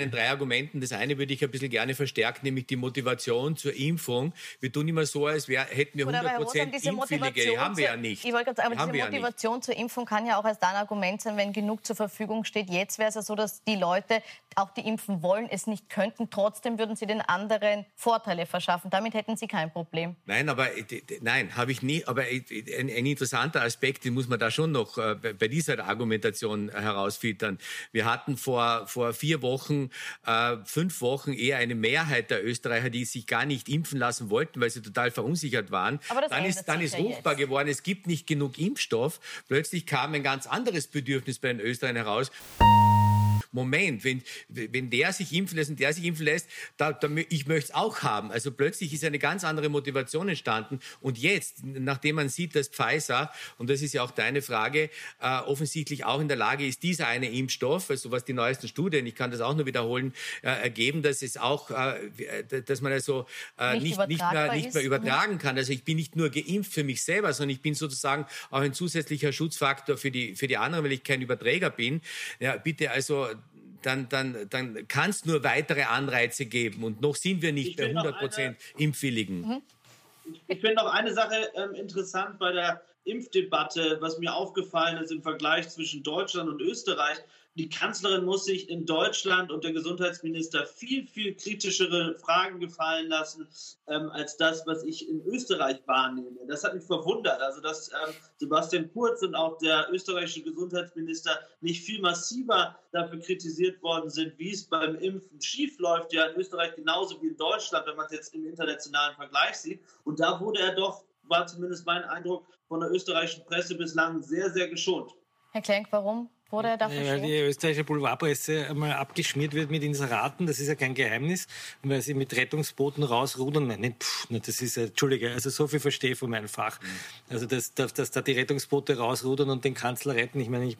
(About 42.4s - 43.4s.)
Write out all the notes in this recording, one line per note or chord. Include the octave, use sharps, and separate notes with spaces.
G#2 A#5